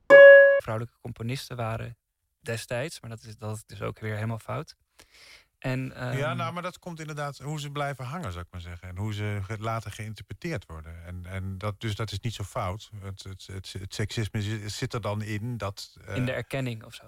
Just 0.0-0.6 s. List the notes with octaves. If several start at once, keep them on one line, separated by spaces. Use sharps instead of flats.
C#5